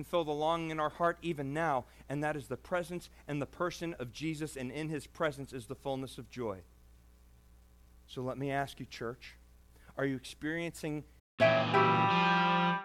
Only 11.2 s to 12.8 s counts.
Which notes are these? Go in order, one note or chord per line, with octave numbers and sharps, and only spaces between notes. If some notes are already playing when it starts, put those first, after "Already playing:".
A#2 E3 C#5 E5 G5
G3 E4 F#4 G4
F3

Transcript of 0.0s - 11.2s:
fill the longing in our heart even now, and that is the presence and the person of Jesus, and in his presence is the fullness of joy. So let me ask you, church, are you experiencing